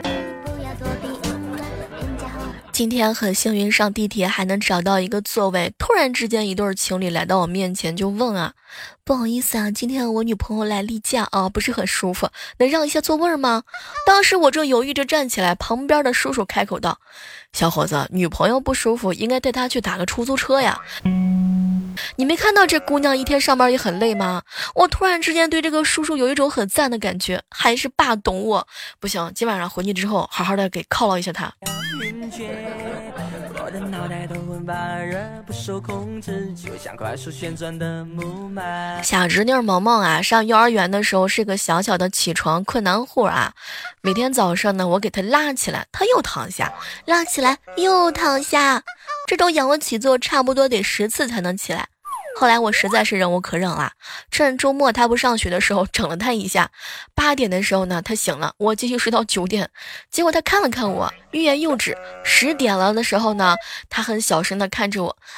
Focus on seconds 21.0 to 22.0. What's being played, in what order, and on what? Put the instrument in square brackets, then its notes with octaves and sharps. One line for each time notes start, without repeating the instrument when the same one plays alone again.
[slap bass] F#3